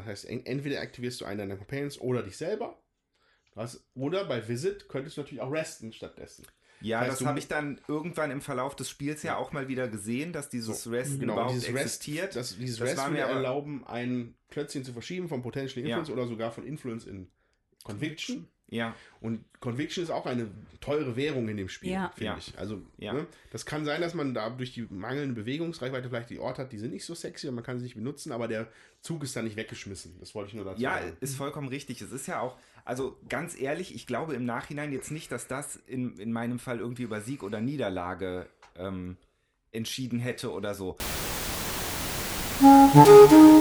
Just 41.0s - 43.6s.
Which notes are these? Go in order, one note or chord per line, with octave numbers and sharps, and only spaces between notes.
C#4
D3
G#4
D#4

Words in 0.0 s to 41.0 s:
Das heißt, entweder aktivierst du einen deiner Companions oder dich selber. Hast, oder bei Visit könntest du natürlich auch resten stattdessen. Ja, das, heißt, das habe ich dann irgendwann im Verlauf des Spiels ja, ja auch mal wieder gesehen, dass dieses so, Rest genau, überhaupt dieses existiert. Rest, das, dieses das Rest würde erlauben, ein Klötzchen zu verschieben von Potential Influence ja. oder sogar von Influence in Conviction. Ja. Und Conviction ist auch eine teure Währung in dem Spiel, ja. finde ja. ich. Also, ja. ne, das kann sein, dass man da durch die mangelnde Bewegungsreichweite vielleicht die Orte hat, die sind nicht so sexy und man kann sie nicht benutzen, aber der Zug ist dann nicht weggeschmissen. Das wollte ich nur dazu ja, sagen. Ja, ist vollkommen richtig. Es ist ja auch, also ganz ehrlich, ich glaube im Nachhinein jetzt nicht, dass das in, in meinem Fall irgendwie über Sieg oder Niederlage ähm, entschieden hätte oder so.